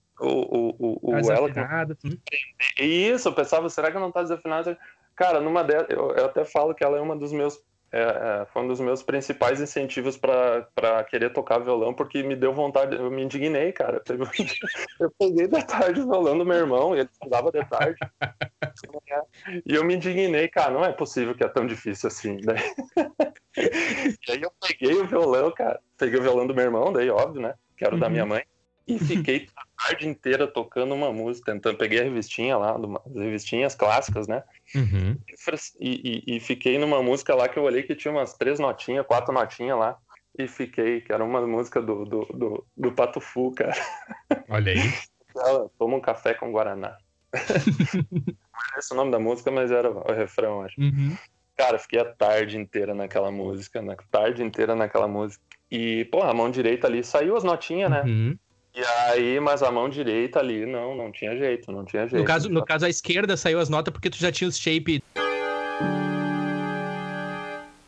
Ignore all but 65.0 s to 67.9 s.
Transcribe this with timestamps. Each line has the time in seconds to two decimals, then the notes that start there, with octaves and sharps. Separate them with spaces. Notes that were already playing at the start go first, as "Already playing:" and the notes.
65.16 D4 G#4 B4 G5 D#6
65.80 D3 F#3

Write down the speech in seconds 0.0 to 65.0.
Ou, ou, ou ela. Que... Isso, eu pensava, será que não tá desafinado? Cara, numa delas, eu, eu até falo que ela é uma dos meus é, é, foi um dos meus principais incentivos para querer tocar violão, porque me deu vontade, eu me indignei, cara. Eu peguei de tarde o violão do meu irmão, e ele estudava de tarde. e eu me indignei, cara, não é possível que é tão difícil assim. Daí... e aí eu peguei o violão, cara. Peguei o violão do meu irmão, daí, óbvio, né? Que era o uhum. da minha mãe. E fiquei a tarde inteira tocando uma música, tentando. Peguei a revistinha lá, as revistinhas clássicas, né? Uhum. E, e, e, fiquei numa música lá que eu olhei que tinha umas três notinhas, quatro notinhas lá. E fiquei, que era uma música do, do, do, do Pato Fu, cara. Olha aí. Ela toma um café com Guaraná. Não esse é o nome da música, mas era o refrão, acho. Uhum. Cara, fiquei a tarde inteira naquela música, na tarde inteira naquela música. E, pô, a mão direita ali saiu as notinhas, né? Uhum. E aí, mas a mão direita ali, não, não tinha jeito, não tinha jeito. No caso, no caso a esquerda saiu as notas porque tu já tinha os shape